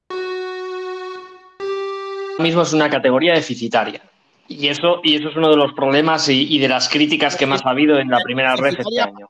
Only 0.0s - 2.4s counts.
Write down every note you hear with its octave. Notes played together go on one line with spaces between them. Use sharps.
F#4
G4